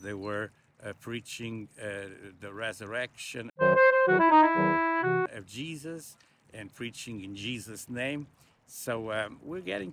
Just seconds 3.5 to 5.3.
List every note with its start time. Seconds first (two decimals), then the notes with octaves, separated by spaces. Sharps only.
3.59 F#2 D#3 F#3 C5
3.75 C5
3.90 C5
4.06 E2 D#3 F#3 F#4
4.18 E4
4.30 D#4
4.41 E4
4.53 E2 D#3 F#3
5.01 C3 E3 F#4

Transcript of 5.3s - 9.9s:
of Jesus and preaching in Jesus' name. So um, we're getting